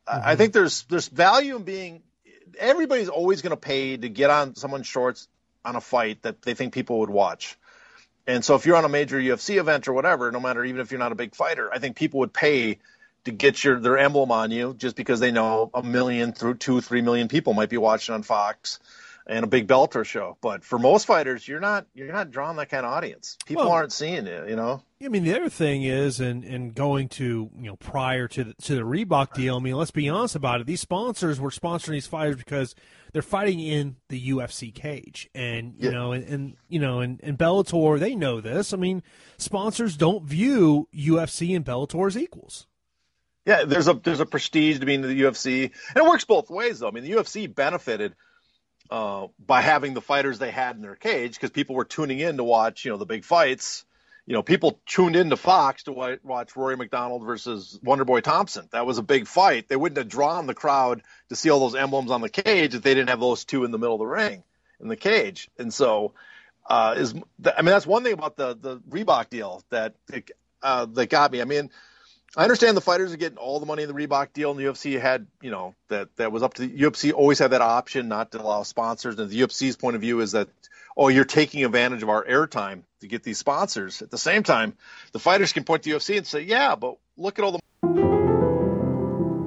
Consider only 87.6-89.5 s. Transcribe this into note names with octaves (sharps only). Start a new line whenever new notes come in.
E3 F4
G4
F2
G#4
C3 A4
E3 B4
G3
C3
G3
E3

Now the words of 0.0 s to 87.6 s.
I think there's there's value in being. Everybody's always going to pay to get on someone's shorts on a fight that they think people would watch. And so if you're on a major UFC event or whatever, no matter even if you're not a big fighter, I think people would pay to get your their emblem on you just because they know a million through two, three million people might be watching on Fox. and a big Bellator show. But for most fighters, you're not you're not drawing that kind of audience. People Well- aren't seeing it. You know. I mean, the other thing is, and and going to you know prior to the, to the Reebok deal. I mean, let's be honest about it. These sponsors were sponsoring these fighters because they're fighting in the UFC cage, and you Yeah. know, and, and you know, and, and Bellator they know this. I mean, sponsors don't view UFC and Bellator as equals. Yeah, there's a there's a prestige to being in the UFC, and it works both ways though. I mean, the UFC benefited uh, by having the fighters they had in their cage because people were tuning in to watch, you know, the big fights. You know, people tuned into Fox to watch Rory MacDonald versus Wonderboy Thompson. That was a big fight. They wouldn't have drawn the crowd to see all those emblems on the cage if they didn't have those two in the middle of the ring in the cage. And so, uh, is I mean, that's one thing about the the Reebok deal that uh, that got me. I mean, I understand the fighters are getting all the money in the Reebok deal, and the UFC had, you know, that that was up to the UFC. Always had that option not to allow sponsors. And the UFC's point of view is that, oh, you're taking advantage of our airtime to get these sponsors. At the same time, the fighters can point to the UFC and say, yeah, but look at all the